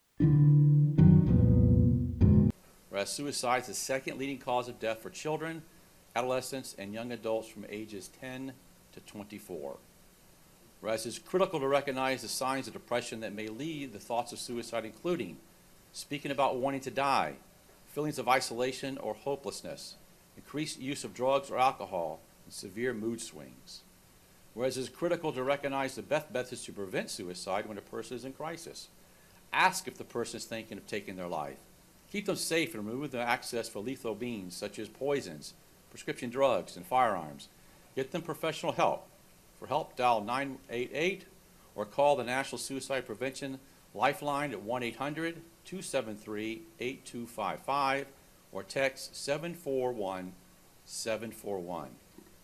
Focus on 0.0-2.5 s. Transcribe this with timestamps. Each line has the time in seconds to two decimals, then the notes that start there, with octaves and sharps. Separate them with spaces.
0.20 D3 E3 D4
0.98 F#2 D#3 F#3 D4
1.26 C2 F2 A#2 B3
2.21 F2 G#2 B2 D3